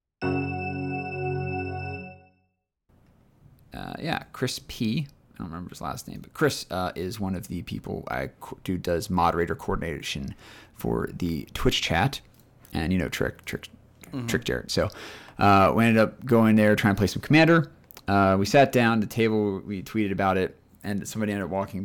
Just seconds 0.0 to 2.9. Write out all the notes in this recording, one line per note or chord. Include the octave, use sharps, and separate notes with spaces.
F#2 C#3 F#3 F#5 E7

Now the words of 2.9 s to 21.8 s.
Uh, yeah, Chris P. I don't remember his last name, but Chris uh, is one of the people I do does moderator coordination for the Twitch chat, and you know Trick Trick mm-hmm. Trick Jared. So uh, we ended up going there trying to play some Commander. Uh, we sat down the table, we tweeted about it, and somebody ended up walking